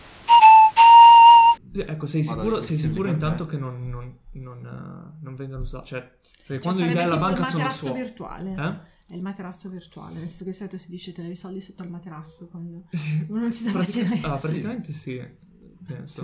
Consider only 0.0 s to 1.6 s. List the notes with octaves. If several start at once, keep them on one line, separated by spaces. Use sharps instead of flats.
A#5
A5
A#5